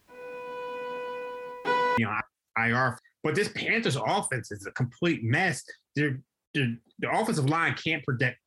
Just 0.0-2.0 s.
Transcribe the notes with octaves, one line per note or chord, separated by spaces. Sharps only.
B4
B4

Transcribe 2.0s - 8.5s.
be on IR. But this Panthers offense is a complete mess. They're, they're, the offensive line can't protect